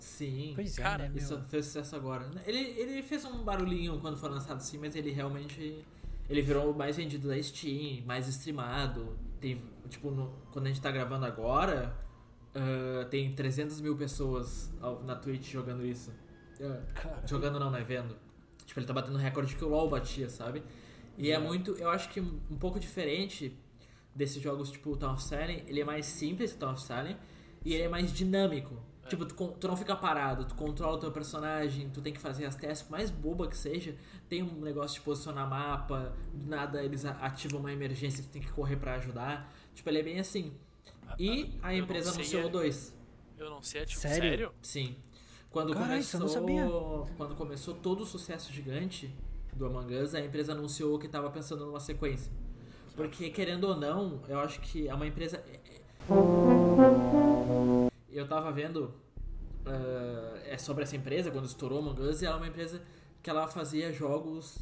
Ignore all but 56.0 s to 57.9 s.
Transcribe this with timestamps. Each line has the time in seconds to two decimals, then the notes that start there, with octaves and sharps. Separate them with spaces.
56.10 A2 F3 G3
56.44 B3
56.78 B2 C4
57.12 D4
57.46 B2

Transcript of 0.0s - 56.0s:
Sim. Pois é, Cara, né, meu? Isso fez sucesso agora. Ele, ele fez um barulhinho quando foi lançado sim, mas ele realmente. Ele virou o mais vendido da Steam, mais streamado. Tem, tipo, no- quando a gente tá gravando agora, ah, tem 300 mil pessoas na Twitch jogando isso. Cara. jogando não, né? Vendo. Tipo, ele tá batendo recorde que o LoL batia, sabe? E é muito. Eu acho que um pouco diferente desses jogos tipo o Town of Salem, ele é mais simples que o Town of Salem e ele é mais dinâmico. Tipo, tu, tu não fica parado, tu controla o teu personagem, tu tem que fazer as por mais boba que seja, tem um negócio de posicionar mapa, do nada eles ativam uma emergência que tu tem que correr pra ajudar. Tipo, ele é bem assim. E a empresa sei, anunciou é- dois. Eu não sei, é tipo, Sério? sério? Sim. Quando começou, eu não sabia. quando começou todo o sucesso gigante do Among Us, a empresa anunciou que estava pensando numa sequência. Porque querendo ou não, eu acho que é uma empresa. é- é-